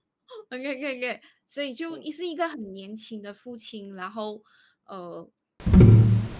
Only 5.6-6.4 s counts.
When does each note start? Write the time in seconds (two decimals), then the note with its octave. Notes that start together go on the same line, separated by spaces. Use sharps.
5.66 G#2
5.73 F#3
5.80 A2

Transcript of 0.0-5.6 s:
OK OK OK，所以就是一个很年轻的父亲，然后 呃，